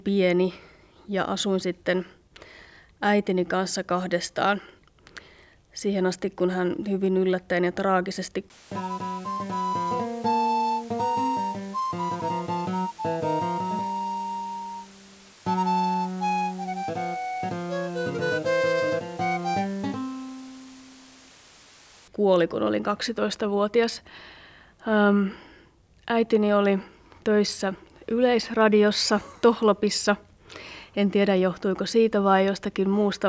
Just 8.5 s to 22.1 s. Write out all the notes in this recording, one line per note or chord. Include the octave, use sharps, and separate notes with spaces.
G3
F#3 B5
A#5
B5
F#3 B5
G3 C6
G3
F#3 B5
F3
B3
A#3
A#3 A5
A#3
B3 A#5
C4
G3
G3
C6
F3
B5
F3
B5
E3 A#5
F3
F3 A5
F#3
A#5
A5
E3
D#3 A#5
F3
F#3
G#3
G3
F#3 A5
A#5
A5
G#5
G5
F#5
G5
E3
F3 F#5
F#3
F3
C#5
B4
C#3
A#4
D3 B4
D#3
E3 C5
E3
D#3
E3
F3
F3 F#5
G5
G3
C#4
C4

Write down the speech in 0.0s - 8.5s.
pieni ja asuin sitten äitini kanssa kahdestaan siihen asti, kun hän hyvin yllättäen ja traagisesti